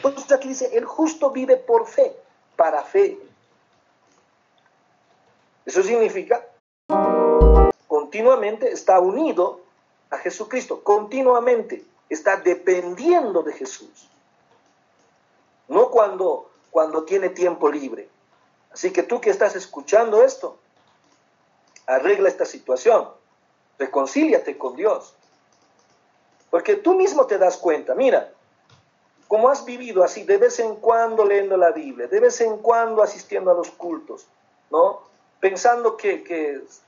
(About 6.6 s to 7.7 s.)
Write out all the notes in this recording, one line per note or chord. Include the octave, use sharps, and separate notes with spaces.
F#3 G3 D#4
B3 A#4
A1 B5
E4 G4 A4